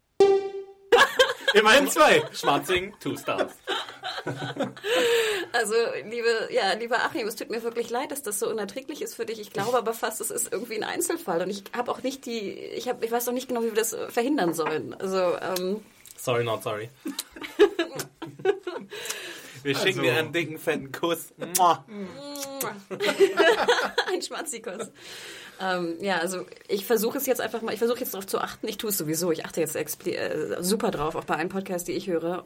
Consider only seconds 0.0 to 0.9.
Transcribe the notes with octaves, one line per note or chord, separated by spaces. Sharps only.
G4